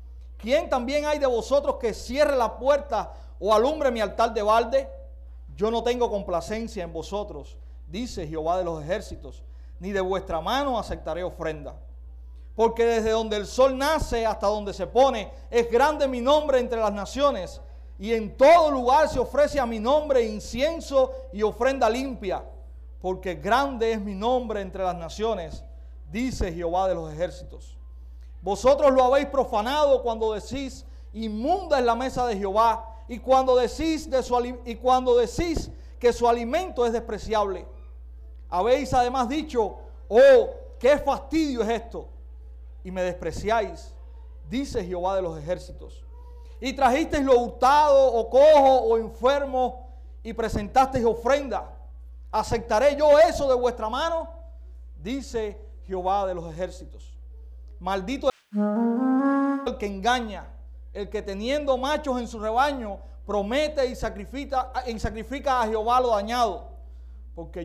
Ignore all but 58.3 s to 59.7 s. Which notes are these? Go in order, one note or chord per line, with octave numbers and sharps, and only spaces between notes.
G#3
A#3
C4
C#4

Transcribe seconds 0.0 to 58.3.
¿Quién también hay de vosotros que cierre la puerta o alumbre mi altar de balde? Yo no tengo complacencia en vosotros, dice Jehová de los ejércitos, ni de vuestra mano aceptaré ofrenda. Porque desde donde el sol nace hasta donde se pone, es grande mi nombre entre las naciones, y en todo lugar se ofrece a mi nombre incienso y ofrenda limpia, porque grande es mi nombre entre las naciones, dice Jehová de los ejércitos. Vosotros lo habéis profanado cuando decís, inmunda es la mesa de Jehová, y cuando decís, de su, y cuando decís que su alimento es despreciable. Habéis además dicho, oh, qué fastidio es esto, y me despreciáis, dice Jehová de los ejércitos. Y trajisteis lo hurtado, o cojo, o enfermo, y presentasteis ofrenda. ¿Aceptaré yo eso de vuestra mano? Dice Jehová de los ejércitos. Maldito